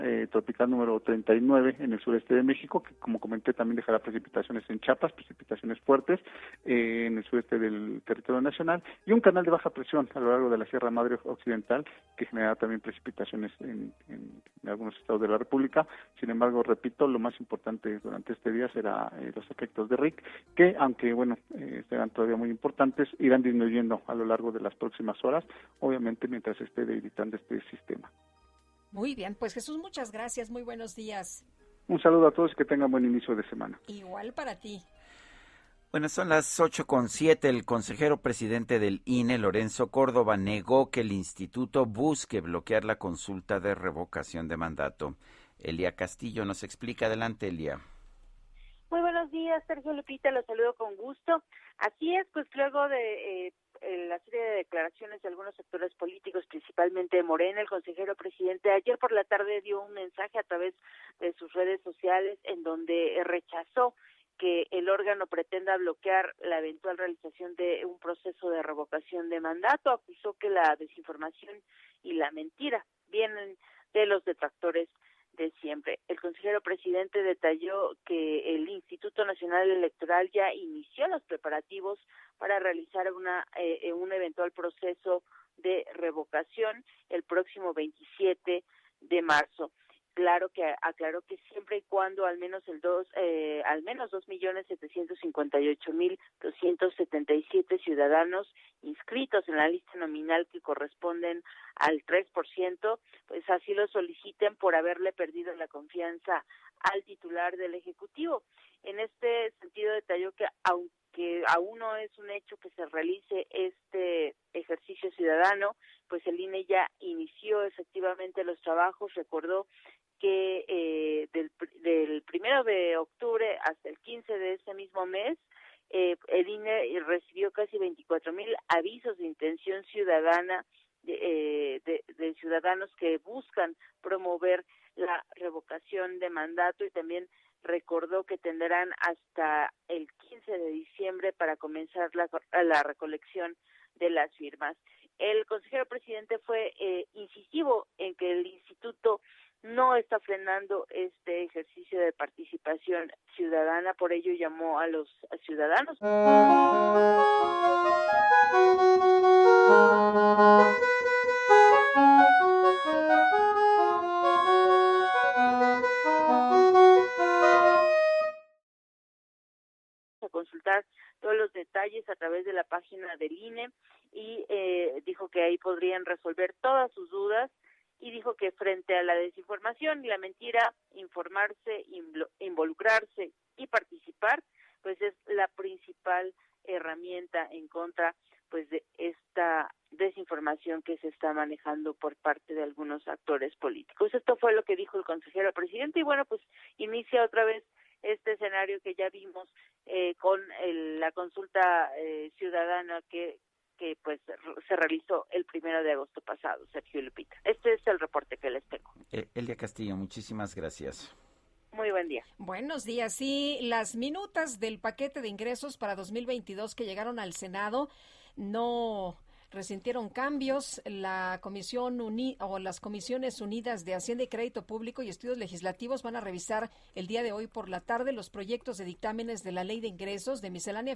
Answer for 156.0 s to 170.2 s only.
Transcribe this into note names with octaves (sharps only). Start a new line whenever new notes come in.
G#3
C#4
F4
G#3
G#4
C#5
F4
F5
D#5
G#5
B4
F#4
F#4
F#4
F#4
A#4
G#3
G#3
G#3
G#3
B4
B4
B4
B4
G#4
C#5
C#4
F#5
F#4
C#5
D#4
F#5
G#4
G#4
F4
F4
C#5
F#4
C#5
F#5
B4
B3
B4
B4
D#4
B3
F#4
F#4
B4
F4
D#5
D#5